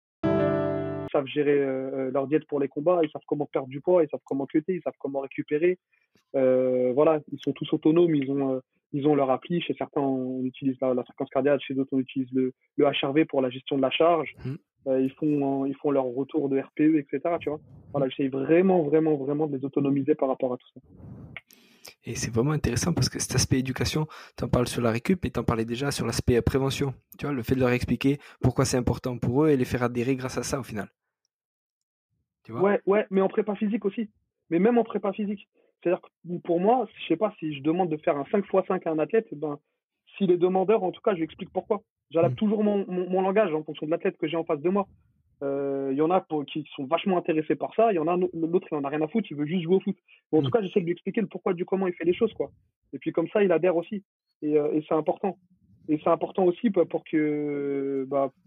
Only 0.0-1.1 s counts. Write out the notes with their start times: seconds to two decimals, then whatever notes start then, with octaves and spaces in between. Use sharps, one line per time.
0.23 G2 D3 G3 E4
0.39 D4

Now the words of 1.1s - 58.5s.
savent gérer leur diète pour les combats, ils savent comment perdre du poids, ils savent comment cuter, ils savent comment récupérer. voilà, ils sont tous autonomes, ils ont, ils ont leur appli. Chez certains, on utilise la, fréquence cardiaque, chez d'autres, on utilise le, le HRV pour la gestion de la charge. Mmh. Ils font ils font leur retour de RPE, etc. Tu vois. Voilà, j'essaie vraiment, vraiment, vraiment de les autonomiser par rapport à tout ça. Et c'est vraiment intéressant parce que cet aspect éducation, tu en parles sur la récup et tu en parlais déjà sur l'aspect prévention. Tu vois, le fait de leur expliquer pourquoi c'est important pour eux et les faire adhérer grâce à ça au final. Tu vois? Ouais, ouais, mais en prépa physique aussi. Mais même en prépa physique. C'est-à-dire que pour moi, je sais pas si je demande de faire un 5 x 5 à un athlète, ben, si les demandeurs, en tout cas, je lui explique pourquoi. J'adapte hmm. toujours mon, mon, langage en fonction de l'athlète que j'ai en face de moi. Euh, il y en a qui sont vachement intéressés par ça. Il y en a l'autre, il en a rien à foutre. Il veut juste jouer au foot. en tout mm. cas, j'essaie de lui expliquer le pourquoi du comment il fait les choses, quoi. Et puis comme ça, il adhère aussi. Et, euh, et c'est important. Et c'est important aussi pour que, bah,